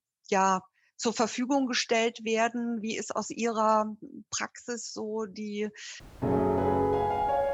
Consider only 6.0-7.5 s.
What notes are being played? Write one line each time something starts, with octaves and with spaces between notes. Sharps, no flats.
F#2 C#3 F#3 A3 G#4
G#4 B4
F5 G#5
F5 G#5
C#5 F5